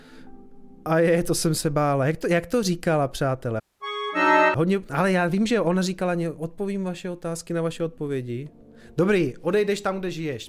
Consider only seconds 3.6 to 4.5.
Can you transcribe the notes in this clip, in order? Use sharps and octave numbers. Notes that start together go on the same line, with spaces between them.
G#4 C#6
F#3 D4 D#4 D#5 E6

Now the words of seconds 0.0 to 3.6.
A je, to jsem se bála. Jak to, jak to říkala, přátelé?